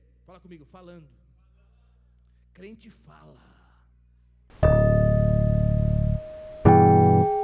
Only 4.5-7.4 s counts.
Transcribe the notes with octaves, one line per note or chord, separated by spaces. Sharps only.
D1 D#5
G2 B2 E3 G#4 G5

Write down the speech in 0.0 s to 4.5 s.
fala comigo, falando. Crente fala.